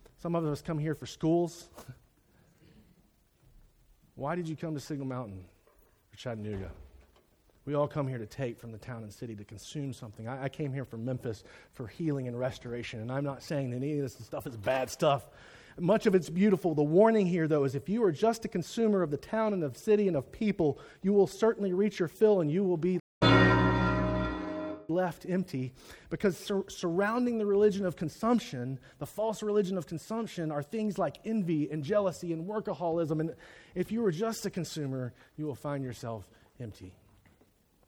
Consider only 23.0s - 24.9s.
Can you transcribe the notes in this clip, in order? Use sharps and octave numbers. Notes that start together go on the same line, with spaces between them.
A#1 F2 G#2 F#3 D#4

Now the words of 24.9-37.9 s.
left empty. Because sur- surrounding the religion of consumption, the false religion of consumption, are things like envy and jealousy and workaholism. And if you are just a consumer, you will find yourself empty.